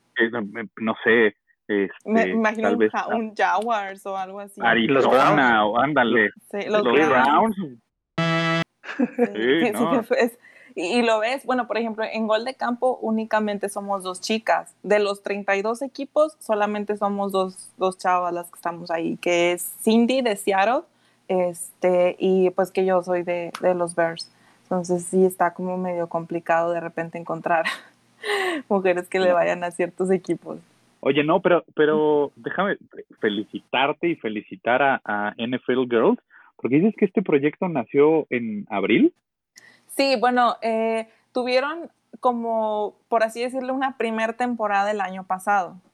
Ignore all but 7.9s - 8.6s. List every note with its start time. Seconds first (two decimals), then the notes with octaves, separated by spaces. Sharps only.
8.18 E3